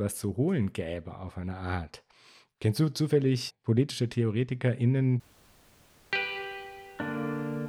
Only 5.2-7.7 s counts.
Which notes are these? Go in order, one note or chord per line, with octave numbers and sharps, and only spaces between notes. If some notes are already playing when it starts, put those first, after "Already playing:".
G4 B4
D3 A#3 D4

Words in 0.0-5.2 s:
was zu holen gäbe auf eine Art. Kennst du zufällig politische TheoretikerInnen,